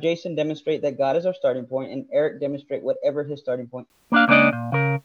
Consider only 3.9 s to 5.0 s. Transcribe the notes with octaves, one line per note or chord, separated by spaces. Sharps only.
A#3 D4 F5
C#2 A#3 C#4 D4 D5 D#5
A#2
C#3 A#4